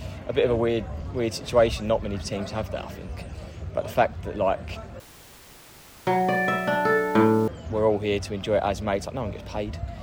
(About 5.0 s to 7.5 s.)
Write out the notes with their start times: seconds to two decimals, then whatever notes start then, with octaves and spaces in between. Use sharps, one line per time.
6.07 F#3
6.29 D5
6.48 E5
6.67 D4
6.85 A4
7.15 A2